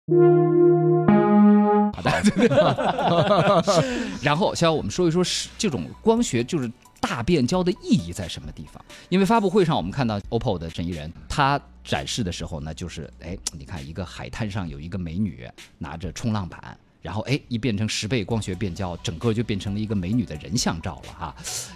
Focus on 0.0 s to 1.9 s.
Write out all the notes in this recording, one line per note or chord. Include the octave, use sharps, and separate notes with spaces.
D#3 F4
G#3